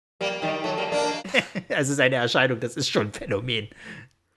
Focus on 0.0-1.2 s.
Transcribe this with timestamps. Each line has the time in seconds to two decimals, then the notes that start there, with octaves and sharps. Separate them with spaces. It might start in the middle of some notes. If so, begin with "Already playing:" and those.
0.21 G3 A#3
0.42 D#3 G3
0.64 F#3 A3
0.77 G3 A#3
0.92 A#3 D4